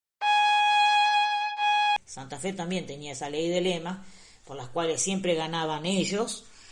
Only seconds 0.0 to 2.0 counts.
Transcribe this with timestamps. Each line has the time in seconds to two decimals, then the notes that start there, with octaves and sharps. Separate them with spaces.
0.24 G#5
1.59 G#5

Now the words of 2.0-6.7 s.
Santa Fe también tenía esa ley de lemas por las cuales siempre ganaban ellos